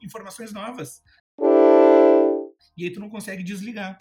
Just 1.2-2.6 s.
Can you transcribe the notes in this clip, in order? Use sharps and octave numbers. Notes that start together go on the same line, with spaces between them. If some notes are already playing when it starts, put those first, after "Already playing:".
D4 E4 G4 A4 C5